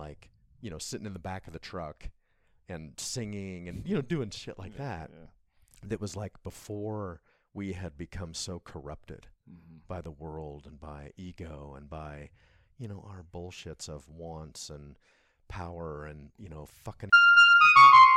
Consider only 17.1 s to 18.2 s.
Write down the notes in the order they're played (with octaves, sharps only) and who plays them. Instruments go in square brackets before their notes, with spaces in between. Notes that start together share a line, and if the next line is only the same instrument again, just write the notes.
[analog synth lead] F6
F6
D#6
C#6
C6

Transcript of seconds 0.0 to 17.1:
like, you know, sitting in the back of the truck and singing and you know doing shit like Yeah, that Yeah. that was like before we had become so corrupted hmm by the world and by ego and by you know our bullshits of wants and power and you know fucking